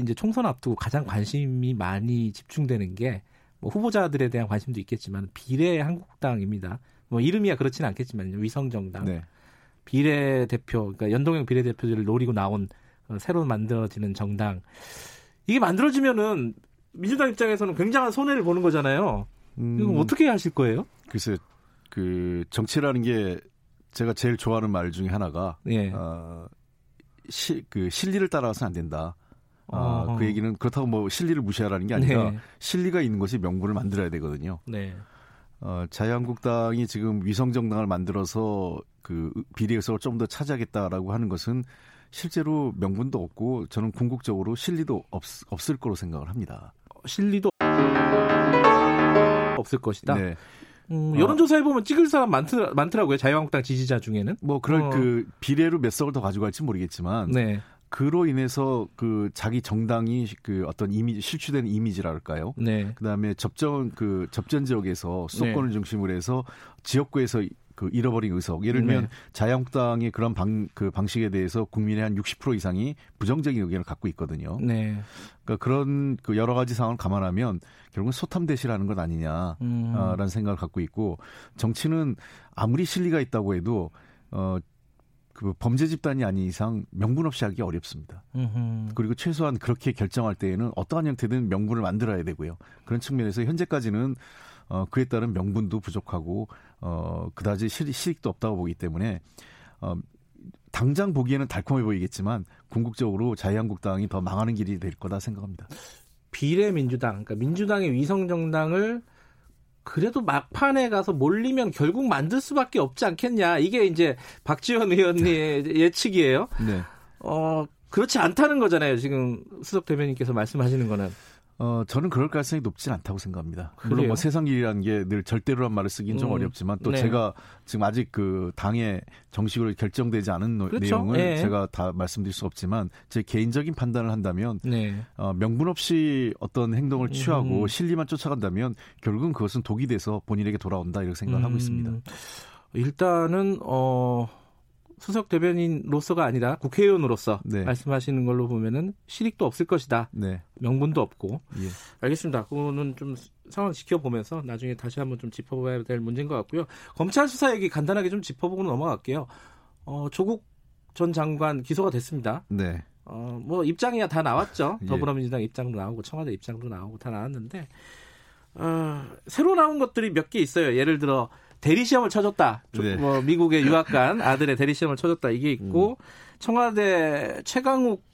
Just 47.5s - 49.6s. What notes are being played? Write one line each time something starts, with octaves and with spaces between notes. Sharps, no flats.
D#2
C#3
D#2
G#3
D#2
C#3
B4
D#2 A4 C#5
D#3
D#2
G#3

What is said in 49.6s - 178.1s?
없을 것이다. 네. 음, 여론조사해 보면 찍을 사람 많더, 많더라고요. 자유한국당 지지자 중에는. 뭐 그럴 어. 그 비례로 몇 석을 더 가져갈지 모르겠지만 네. 그로 인해서 그 자기 정당이 그 어떤 이미지 실추된 이미지랄까요? 네. 그다음에 접전 그 접전 지역에서 수도권을 네. 중심으로 해서 지역구에서 그 잃어버린 의석. 예를 들면 네. 자유한국당의 그런 방, 그 방식에 대해서 국민의 한60% 이상이 부정적인 의견을 갖고 있거든요. 네. 그러니까 그런 그 여러 가지 상황을 감안하면 결국은 소탐대시라는 것 아니냐라는 음. 생각을 갖고 있고 정치는 아무리 실리가 있다고 해도 어, 그 범죄 집단이 아닌 이상 명분 없이 하기 어렵습니다. 음흠. 그리고 최소한 그렇게 결정할 때에는 어떠한 형태든 명분을 만들어야 되고요. 그런 측면에서 현재까지는 어, 그에 따른 명분도 부족하고 어, 그다지 실익도 없다고 보기 때문에 어, 당장 보기에는 달콤해 보이겠지만 궁극적으로 자유한국당이 더 망하는 길이 될 거다 생각합니다. 비례민주당, 그러니까 민주당의 위성정당을 그래도 막판에 가서 몰리면 결국 만들 수밖에 없지 않겠냐. 이게 이제 박지원 의원의 예측이에요. 네. 어, 그렇지 않다는 거잖아요. 지금 수석 대변인께서 말씀하시는 거는. 어, 저는 그럴 가능성이 높진 않다고 생각합니다. 그래요? 물론 뭐 세상 일이라는 게늘 절대로란 말을 쓰긴 음, 좀 어렵지만 또 네. 제가 지금 아직 그 당에 정식으로 결정되지 않은 그렇죠? 내용을 네. 제가 다 말씀드릴 수 없지만 제 개인적인 판단을 한다면 네. 어, 명분 없이 어떤 행동을 취하고 음. 실리만 쫓아간다면 결국은 그것은 독이 돼서 본인에게 돌아온다 이렇게 생각을 음. 하고 있습니다. 일단은 어 수석 대변인으로서가 아니라 국회의원으로서 네. 말씀하시는 걸로 보면은 실익도 없을 것이다. 네. 명분도 없고. 예. 알겠습니다. 그거는 좀 상황 지켜보면서 나중에 다시 한번 좀 짚어봐야 될 문제인 것 같고요. 검찰 수사 얘기 간단하게 좀 짚어보고 넘어갈게요. 어, 조국 전 장관 기소가 됐습니다. 네. 어, 뭐 입장이야 다 나왔죠. 예. 더불어민주당 입장도 나오고 청와대 입장도 나오고 다 나왔는데 어, 새로 나온 것들이 몇개 있어요. 예를 들어 대리 시험을 쳐줬다. 네. 뭐 미국에 유학 간 아들의 대리 시험을 쳐줬다 이게 있고 음. 청와대 최강욱